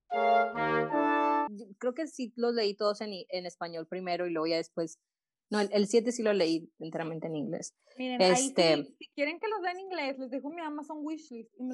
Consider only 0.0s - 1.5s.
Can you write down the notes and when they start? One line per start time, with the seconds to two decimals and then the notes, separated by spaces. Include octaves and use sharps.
0.13 A3 G#4 A#4 C#5 F5
0.55 D#2 A#3
0.91 D4 E4 A4 A5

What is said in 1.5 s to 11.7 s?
Creo que sí los leí todos en, en español primero y luego ya después No, el 7 sí lo leí enteramente en inglés. Miren, este... ahí si quieren que los vea en inglés, les dejo mi Amazon wishlist y me